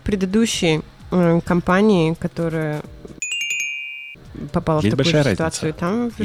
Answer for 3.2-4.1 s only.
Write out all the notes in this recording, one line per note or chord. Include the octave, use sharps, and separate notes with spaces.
D#7
F7
D7
D#7
D7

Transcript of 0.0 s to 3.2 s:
предыдущей э, компании, которая